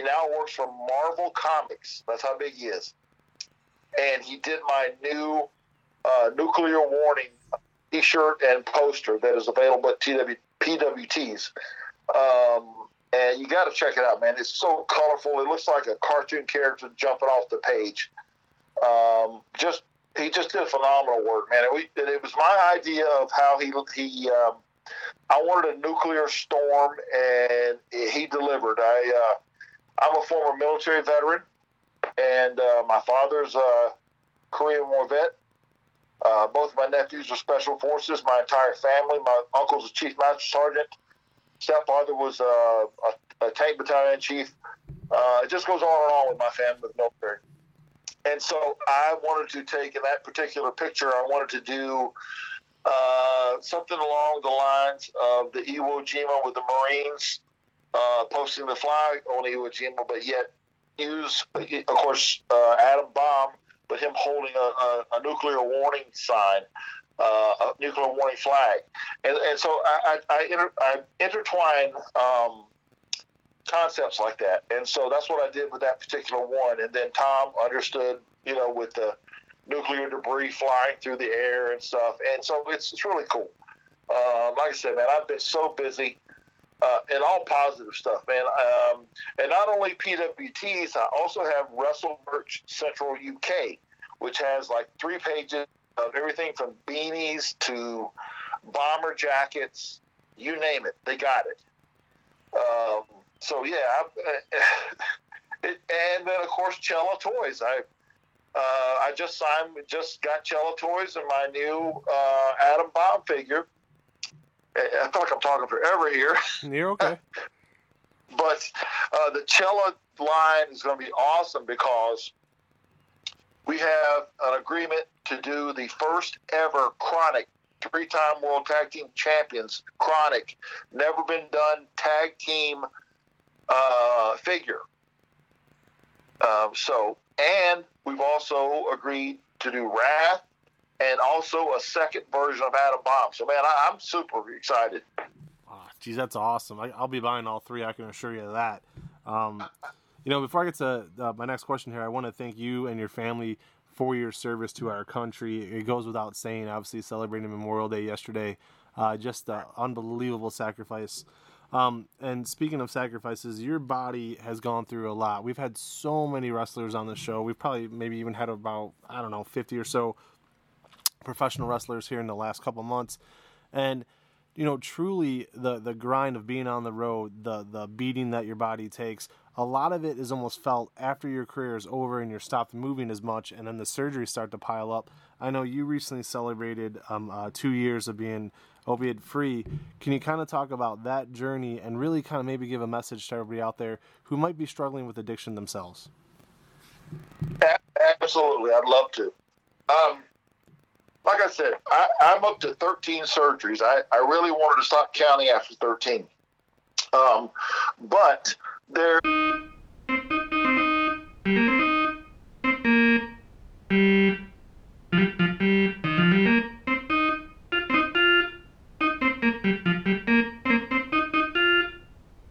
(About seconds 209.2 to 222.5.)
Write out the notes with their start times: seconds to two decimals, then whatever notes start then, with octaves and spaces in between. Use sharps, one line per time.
209.24 D#4
210.09 C4
210.30 D#4
210.52 D#4
210.65 C4
210.77 D#4
211.46 G3
211.56 A#3
211.68 C4
211.79 D#4
212.64 C4
212.85 A#3
213.90 G3
215.12 F3
215.18 G3
215.39 F3
215.60 G3
216.04 D#3
216.18 F3
216.31 G3
216.46 A#3
216.87 C4
217.10 D#4
217.72 F4
217.90 C4
217.94 D#4
218.15 F4
219.01 D#4
219.21 C4
219.42 A#3
219.64 G3
219.86 F3
220.06 G3
220.27 A#3
220.66 C4
220.70 A#3
220.91 C4
221.12 D#4
221.34 D#4
221.55 F4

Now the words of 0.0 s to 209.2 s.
now works for Marvel Comics. That's how big he is and he did my new uh, nuclear warning T-shirt and poster that is available at TW, PWTs. Um, and you got to check it out, man. It's so colorful. It looks like a cartoon character jumping off the page. Um, just he just did phenomenal work, man. And, we, and it was my idea of how he he. Um, I wanted a nuclear storm, and he delivered. I uh, I'm a former military veteran and uh, my father's a Korean War vet. Uh, both my nephews are special forces. My entire family. My uncle's a chief master sergeant. Stepfather was a, a, a tank battalion chief. Uh, it just goes on and on with my family with military. And so I wanted to take in that particular picture. I wanted to do uh, something along the lines of the Iwo Jima with the Marines uh, posting the flag on Iwo Jima, but yet use, of course, uh, Adam Bomb, but him holding a, a, a nuclear warning sign, uh, a nuclear warning flag, and, and so I, I, I, inter, I intertwine um, concepts like that, and so that's what I did with that particular one. And then Tom understood, you know, with the nuclear debris flying through the air and stuff, and so it's it's really cool. Uh, like I said, man, I've been so busy uh, and all positive stuff, man. Um, and not only PWTs, I also have Wrestle Merch Central UK, which has like three pages of everything from beanies to bomber jackets, you name it, they got it. Um, so yeah, I, it, and then of course Chella Toys. I uh, I just signed, just got Chella Toys and my new uh, Adam Bomb figure. I feel like I'm talking forever here. You're okay. but uh, the Chella line is going to be awesome because we have an agreement to do the first ever Kronik three-time World Tag Team Champions Kronik, never been done tag team uh, figure. Um, so, and we've also agreed to do Wrath and also a second version of Adam Bomb. So, man, I, am super excited. Oh, geez, that's awesome. I, will be buying all three. I can assure you of that. Um, you know, before I get to uh, my next question here, I want to thank you and your family for your service to our country. It goes without saying. Obviously, celebrating Memorial Day yesterday, uh, just an unbelievable sacrifice. Um, and speaking of sacrifices, your body has gone through a lot. We've had so many wrestlers on the show. We've probably maybe even had about I don't know fifty or so professional wrestlers here in the last couple months, and you know truly the the grind of being on the road, the the beating that your body takes a lot of it is almost felt after your career is over and you're stopped moving as much, and then the surgeries start to pile up. I know you recently celebrated um, uh, two years of being opiate free. Can you kind of talk about that journey and really kind of maybe give a message to everybody out there who might be struggling with addiction themselves? Absolutely, I'd love to. Um, like I said, I, am up to 13 surgeries. I, I really wanted to stop counting after 13. Um, but there,